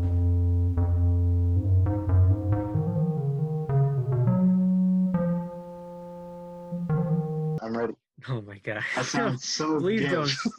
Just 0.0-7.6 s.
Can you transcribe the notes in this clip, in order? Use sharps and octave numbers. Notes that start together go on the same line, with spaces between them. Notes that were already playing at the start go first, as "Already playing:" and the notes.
Already playing: F2
F2
G#2
F#2
G#2
F#2
G#2
G#2
D#3
F3
D#3
C#3
D#3
C#3
B2
C#3
B2
F#3
F3
D#3
F3
D#3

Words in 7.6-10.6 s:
I'm ready. Oh my god, that sounds so. Please don't